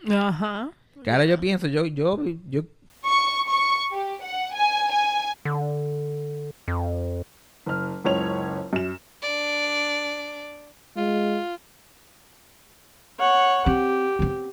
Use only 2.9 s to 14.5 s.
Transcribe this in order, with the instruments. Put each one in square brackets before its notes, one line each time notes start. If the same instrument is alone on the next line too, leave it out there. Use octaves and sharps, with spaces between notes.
[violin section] C#6
C#6
G4
F#5
G#5
G#5
[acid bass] D3
F2
[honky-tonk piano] F#1 F6
F#1 C#2 C#5 F7
F#2 E7
[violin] D4 D5
[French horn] G#3 [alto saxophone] F4
[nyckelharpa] C#5 F#5
[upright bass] C4 [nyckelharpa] G4
[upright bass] B3 C4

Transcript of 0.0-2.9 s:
Ajá. Que ahora yo pienso, yo, yo, yo,